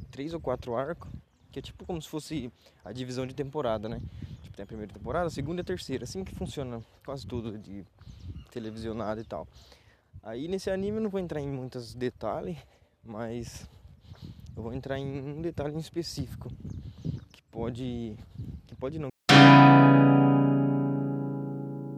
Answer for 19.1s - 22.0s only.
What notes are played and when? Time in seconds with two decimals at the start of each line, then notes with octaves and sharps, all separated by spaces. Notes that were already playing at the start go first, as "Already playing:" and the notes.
19.29 C#3 E3 G3 B3 D#4